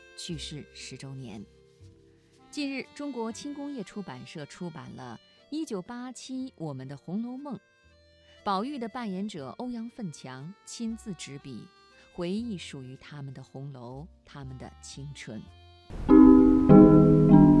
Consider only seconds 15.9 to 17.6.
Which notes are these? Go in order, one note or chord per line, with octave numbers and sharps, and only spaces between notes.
C4 D#4 G4
D#3 G3 B3 D#4 G#4
G3 B3 D4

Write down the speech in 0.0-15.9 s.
去世十周年。近日，中国轻工业出版社出版了《1987我们的红楼梦》，宝玉的扮演者欧阳奋强亲自执笔，回忆属于他们的红楼，他们的青春。